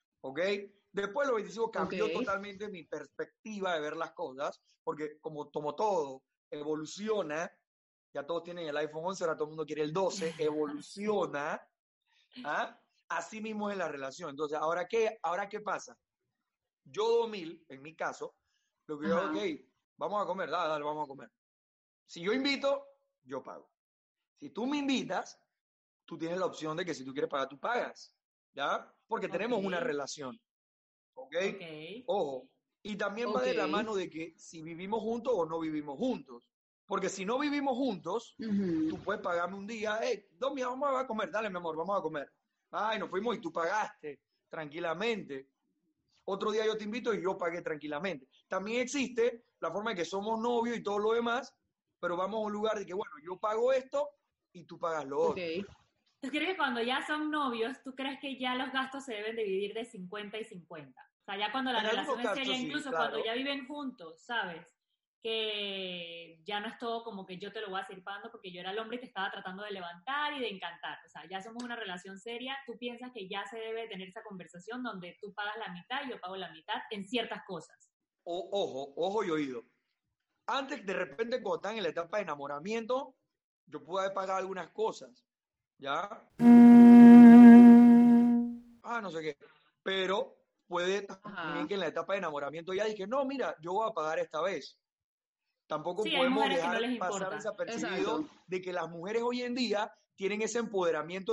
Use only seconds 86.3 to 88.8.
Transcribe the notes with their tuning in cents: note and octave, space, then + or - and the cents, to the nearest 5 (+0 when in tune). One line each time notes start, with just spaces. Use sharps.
A#3 +35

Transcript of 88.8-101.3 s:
Ah, no sé qué. Pero puede también que en la etapa de enamoramiento ya dije, no, mira, yo voy a pagar esta vez tampoco podemos dejar pasar desapercibido de que las mujeres hoy en día tienen ese empoderamiento